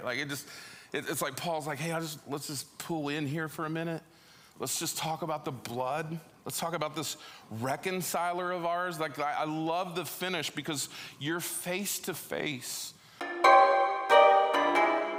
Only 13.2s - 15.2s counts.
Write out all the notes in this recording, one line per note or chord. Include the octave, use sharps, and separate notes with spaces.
F4
G4 C#5 G5 C6
G4 A#4 D5 D#5
D3 F4 B5
G#3 E4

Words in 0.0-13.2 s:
Like it just, it, it's like Paul's like, hey, I just, let's just pull in here for a minute. Let's just talk about the blood. Let's talk about this reconciler of ours. Like, I, I love the finish because you're face to face